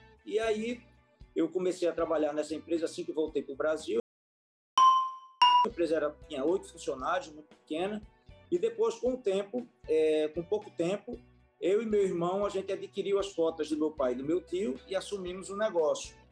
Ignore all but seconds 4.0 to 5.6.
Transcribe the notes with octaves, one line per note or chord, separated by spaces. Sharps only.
C6
B5